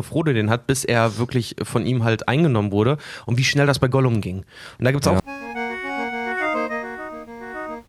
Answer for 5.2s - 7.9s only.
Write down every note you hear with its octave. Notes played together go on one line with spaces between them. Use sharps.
C#4 G#5
A#3
A#3 F#5
F#4
C#4
A#3
A#3
F#4
F#5
D#4 F5
A#3 C5
A#3 D#5
F#4
D#4
A#3
A#3
F#4
D#4
A#3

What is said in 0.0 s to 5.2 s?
Frodo den hat, bis er wirklich von ihm halt eingenommen wurde und wie schnell das bei Gollum ging. Und da gibt es auch Ja.